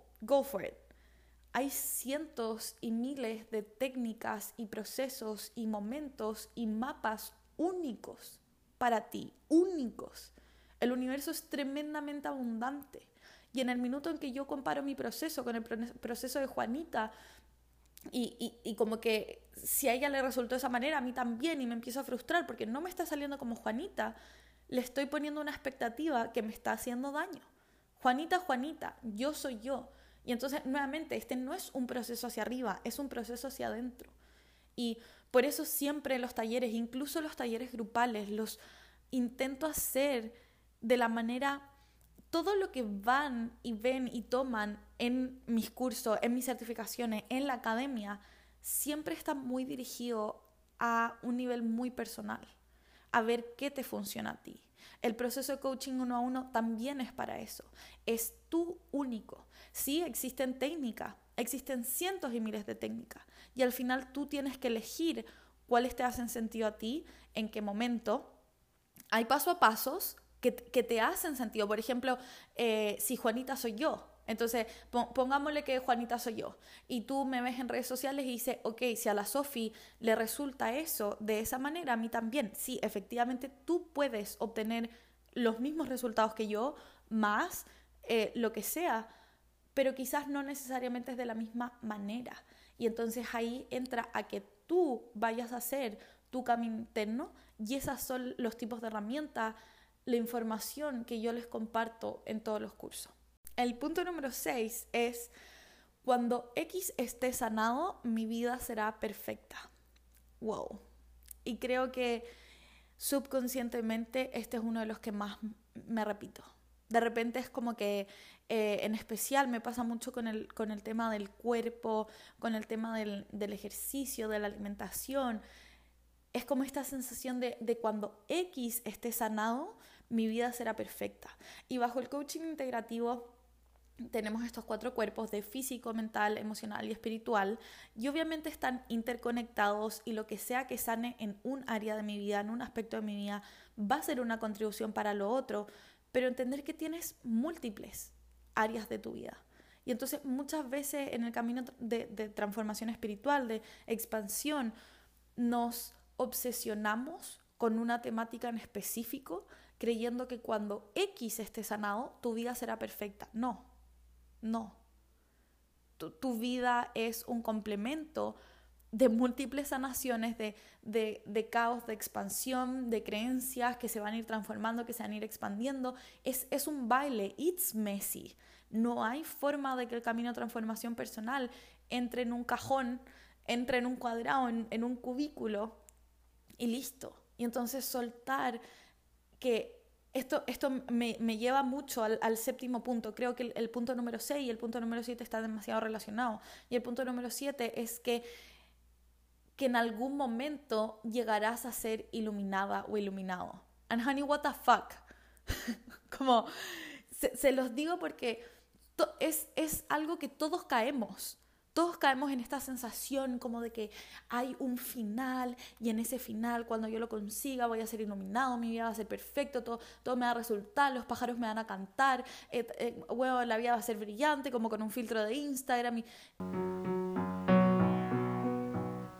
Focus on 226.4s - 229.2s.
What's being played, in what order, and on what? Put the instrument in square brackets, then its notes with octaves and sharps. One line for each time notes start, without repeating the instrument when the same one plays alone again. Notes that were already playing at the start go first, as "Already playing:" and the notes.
Already playing: [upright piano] F#2
F#3
F#3
F#2
[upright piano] B2 [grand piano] F#3
[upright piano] B1
B2
B3
B1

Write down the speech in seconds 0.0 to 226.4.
go for it hay cientos y miles de técnicas y procesos y momentos y mapas únicos para ti, únicos. El universo es tremendamente abundante. Y en el minuto en que yo comparo mi proceso con el proceso de Juanita, y, y, como que si a ella le resultó de esa manera, a mí también, y me empiezo a frustrar porque no me está saliendo como Juanita, le estoy poniendo una expectativa que me está haciendo daño. Juanita, Juanita, yo soy yo. Y entonces, nuevamente, este no es un proceso hacia arriba, es un proceso hacia adentro. Y por eso siempre los talleres, incluso los talleres grupales, los intento hacer de la manera todo lo que van y ven y toman en mis cursos, en mis certificaciones, en la academia, siempre está muy dirigido a un nivel muy personal, a ver qué te funciona a ti. El proceso de coaching uno a uno también es para eso. Es tú único. Sí, existen técnicas, existen cientos y miles de técnicas. Y al final tú tienes que elegir cuáles te hacen sentido a ti, en qué momento. Hay paso a pasos que, te hacen sentido. Por ejemplo, eh, si Juanita soy yo, entonces, pongámosle que Juanita soy yo y tú me ves en redes sociales y dices, ok, si a la Sofi le resulta eso de esa manera, a mí también. Sí, efectivamente tú puedes obtener los mismos resultados que yo, más eh, lo que sea, pero quizás no necesariamente es de la misma manera. Y entonces ahí entra a que tú vayas a hacer tu camino interno y esos son los tipos de herramientas, la información que yo les comparto en todos los cursos. El punto número 6 es, cuando X esté sanado, mi vida será perfecta. Wow. Y creo que subconscientemente este es uno de los que más me repito. De repente es como que eh, en especial me pasa mucho con el, con el tema del cuerpo, con el tema del, del ejercicio, de la alimentación. Es como esta sensación de, de cuando X esté sanado, mi vida será perfecta. Y bajo el coaching integrativo tenemos estos cuatro cuerpos de físico, mental, emocional y espiritual y obviamente están interconectados y lo que sea que sane en un área de mi vida, en un aspecto de mi vida, va a ser una contribución para lo otro, pero entender que tienes múltiples áreas de tu vida. Y entonces muchas veces en el camino de, transformación espiritual, de expansión, nos obsesionamos con una temática en específico, creyendo que cuando X esté sanado, tu vida será perfecta. No, no. Tu, vida es un complemento de múltiples sanaciones, de, de, caos, de expansión, de creencias que se van a ir transformando, que se van a ir expandiendo. Es, es un baile, it's messy. No hay forma de que el camino de transformación personal entre en un cajón, entre en un cuadrado, en, en un cubículo y listo. Y entonces soltar que esto, esto me, lleva mucho al, séptimo punto. Creo que el, punto número 6 y el punto número 7 están demasiado relacionados. Y el punto número 7 es que, que en algún momento llegarás a ser iluminada o iluminado. And honey, what the fuck? Como, se, los digo porque es, es algo que todos caemos. Todos caemos en esta sensación como de que hay un final y en ese final cuando yo lo consiga voy a ser iluminado, mi vida va a ser perfecto, todo, todo me va a resultar, los pájaros me van a cantar, eh, eh, la vida va a ser brillante como con un filtro de Instagram.